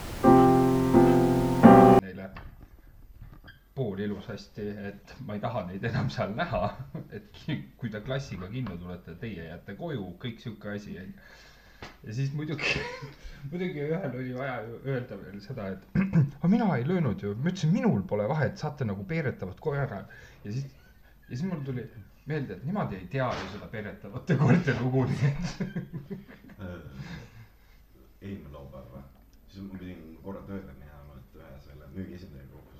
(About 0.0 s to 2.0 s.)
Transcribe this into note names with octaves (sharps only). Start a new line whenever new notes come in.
C3 F3 C4 G4
C3 F3 B3
B1 B2 G3 C4 G4